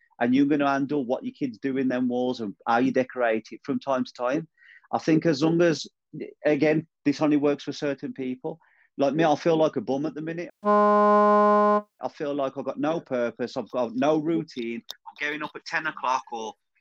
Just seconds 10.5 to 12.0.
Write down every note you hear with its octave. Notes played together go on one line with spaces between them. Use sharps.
G#3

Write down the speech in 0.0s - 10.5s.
and you're going to handle what your kids do in them walls and how you decorate it from time to time. I think as long as again, this only works for certain people. Like me, I feel like a bum at the minute.